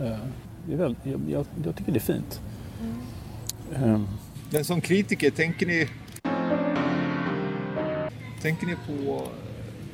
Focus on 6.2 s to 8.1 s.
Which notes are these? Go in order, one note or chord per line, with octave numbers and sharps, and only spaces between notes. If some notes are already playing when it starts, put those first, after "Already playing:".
A2 F3 A3 C4 C#4 D#4
D4
F#2 C#3 F3 A3 C4
C3 D#3 G3
F2 D3 F#3 D#4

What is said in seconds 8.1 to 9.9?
tänker ni på